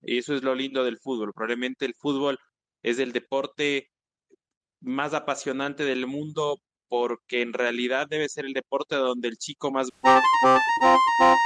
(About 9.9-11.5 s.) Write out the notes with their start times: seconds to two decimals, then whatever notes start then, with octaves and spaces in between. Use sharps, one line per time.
10.05 C4 G4 A#5
10.15 A5
10.24 C6
10.33 A#5
10.43 C4 G4
10.55 A5
10.68 A#5
10.80 C4 F4 A#5
10.94 C6
11.07 A#5
11.20 C4 F4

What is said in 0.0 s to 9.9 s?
Y eso es lo lindo del fútbol. Probablemente el fútbol es el deporte más apasionante del mundo porque en realidad debe ser el deporte donde el chico más